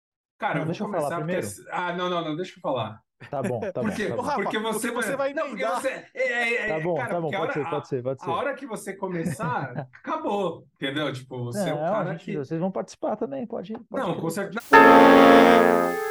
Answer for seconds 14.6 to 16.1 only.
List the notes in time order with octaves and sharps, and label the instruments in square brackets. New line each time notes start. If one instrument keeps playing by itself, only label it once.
[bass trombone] F2 [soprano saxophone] A#3 [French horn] C#4 [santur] G#4 A4 G5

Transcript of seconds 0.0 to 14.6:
Cara, Não, eu deixa eu falar começar porque... primeiro. Ah, não, não, não, deixa eu falar. Tá bom, tá bom, Porque, tá bom. Rafa, porque você porque você vai Não, porque você. É, é, é, Tá bom, cara, tá bom, a pode hora, ser, pode ser, pode a, ser. a hora que você começar, acabou. Entendeu? Tipo, você é o Não, a cara gente, que. vocês vão participar também, pode, pode Não, com certeza.